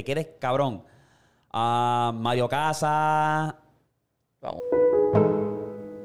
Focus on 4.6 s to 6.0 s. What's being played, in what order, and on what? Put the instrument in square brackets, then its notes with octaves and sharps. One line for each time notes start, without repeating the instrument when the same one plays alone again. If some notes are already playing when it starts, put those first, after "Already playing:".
Already playing: [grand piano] B4
B4
G#4
[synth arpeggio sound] A2 E3 G#3 D#4 A4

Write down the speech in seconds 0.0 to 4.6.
quieres, cabrón, ah, Mario Casas, Vamos